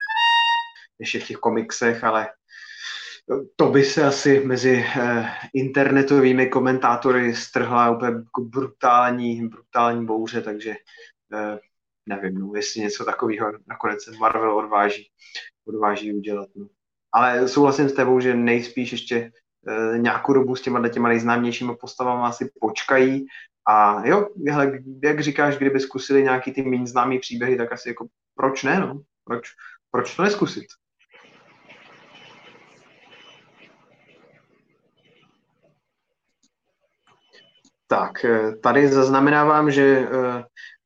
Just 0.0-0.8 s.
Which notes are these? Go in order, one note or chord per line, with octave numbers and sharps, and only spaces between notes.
G#6
A5
A#5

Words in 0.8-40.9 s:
než je v těch komiksech, ale to by se asi mezi internetovými komentátory strhla úplně jako brutální, brutální bouře, takže nevím, no, jestli něco takového nakonec se Marvel odváží, odváží udělat. No. Ale souhlasím s tebou, že nejspíš ještě e, nějakou dobu s těma, těma nejznámějšíma postavama asi počkají a jo, hele, jak říkáš, kdyby zkusili nějaký ty méně známý příběhy, tak asi jako proč ne, no? Proč, proč to neskusit? Tak, eh, tady zaznamenávám, že Eh,